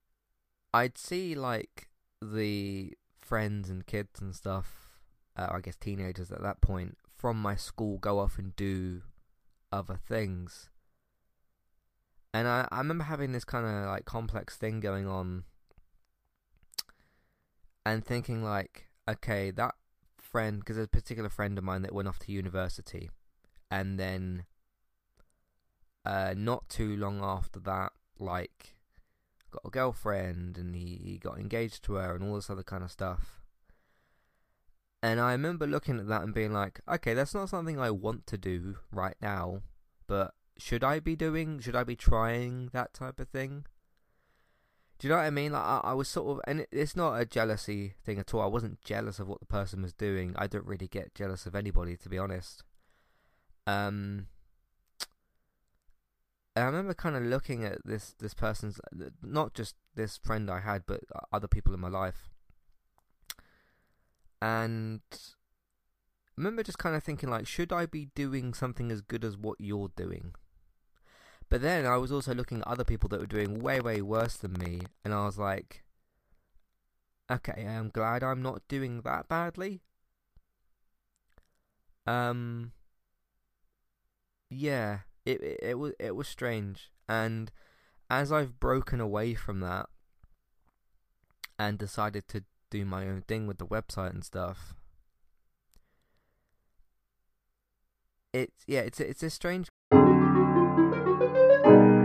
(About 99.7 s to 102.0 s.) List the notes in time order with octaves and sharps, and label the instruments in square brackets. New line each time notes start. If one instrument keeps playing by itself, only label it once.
[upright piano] F2 D3 F#3 [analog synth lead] G#4
[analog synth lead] F#4
G4
F#4
F4
E4
A#4
F#4
B4
C5
C#5
[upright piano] B2 G3 A#3 D#4 G#4 [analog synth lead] D5